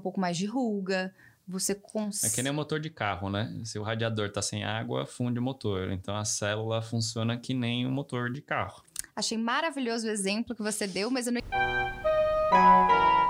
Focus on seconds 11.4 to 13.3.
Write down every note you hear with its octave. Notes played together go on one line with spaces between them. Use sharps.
B2 G5
D#5
F#3 G#5 B5
F#2 E3 A#4 B5